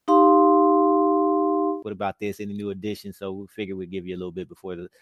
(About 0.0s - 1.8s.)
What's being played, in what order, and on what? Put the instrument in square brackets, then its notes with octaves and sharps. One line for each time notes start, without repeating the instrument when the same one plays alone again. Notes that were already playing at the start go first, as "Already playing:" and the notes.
[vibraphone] D#4 G4 F5 C6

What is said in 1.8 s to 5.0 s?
what about this? Any new addition? So we figured we'd give you a little bit before the